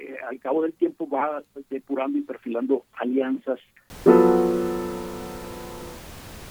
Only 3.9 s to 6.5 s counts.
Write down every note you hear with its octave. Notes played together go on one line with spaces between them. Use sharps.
F3 F#3 B3 F4 A4 B4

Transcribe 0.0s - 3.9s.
al cabo del tiempo va depurando y perfilando alianzas